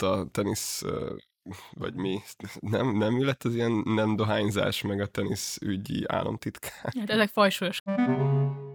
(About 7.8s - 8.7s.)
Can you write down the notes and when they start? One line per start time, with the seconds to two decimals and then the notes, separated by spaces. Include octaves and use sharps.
7.87 G3
7.97 B3
8.07 C3
8.17 C#3